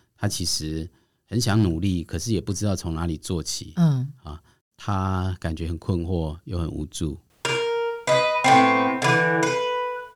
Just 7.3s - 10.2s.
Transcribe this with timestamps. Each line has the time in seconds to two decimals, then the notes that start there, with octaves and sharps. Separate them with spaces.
7.45 A#4
8.07 B4 D#5
8.44 A2 B3 C4
9.02 D3 E3
9.43 B4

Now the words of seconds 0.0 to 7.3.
他其实很想努力，可是也不知道从哪里做起。嗯啊，他感觉很困惑，又很无助。